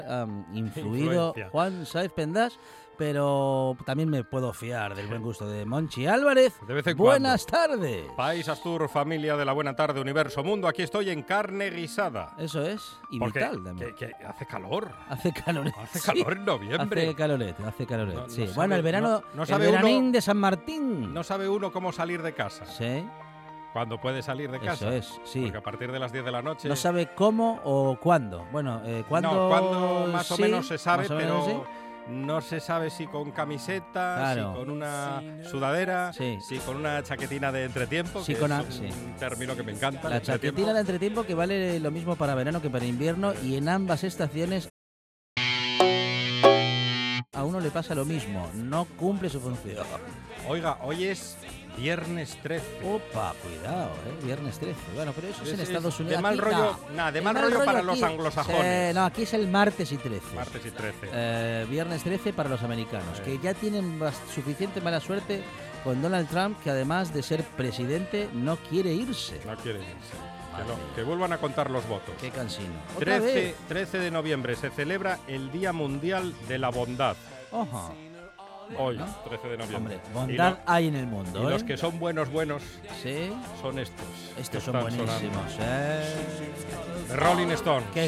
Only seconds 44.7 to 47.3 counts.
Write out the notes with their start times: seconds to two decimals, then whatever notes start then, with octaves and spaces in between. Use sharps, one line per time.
45.37 B2
45.80 F#3
46.43 E4 G4 C#5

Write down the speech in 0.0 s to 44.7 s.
am, influido Influencia. Juan Saez Pendas, pero también me puedo fiar del buen gusto de Monchi Álvarez. De vez en Buenas tardes. País Astur, familia de la buena tarde, universo, mundo, aquí estoy en carne guisada. Eso es, y Porque vital también. que- que hace calor. Hace calor. Hace calor en noviembre. Hace caloret, hace caloret. No- no sí. sabe- bueno, el verano, no- no el sabe uno- veranín de San Martín. No sabe uno cómo salir de casa. Sí, Cuando puede salir de casa. eso es, sí. Porque a partir de las 10 de la noche. No sabe cómo o cuándo. Bueno, eh, cuándo. No, cuándo más o sí, menos se sabe, o pero menos sí. No se sabe si con camiseta, Claro. si con una sudadera, Sí. si con una chaquetina de entretiempo, Sí, que con es a- un sí. término que me encanta. La chaquetina de entretiempo que vale lo mismo para verano que para invierno y en ambas estaciones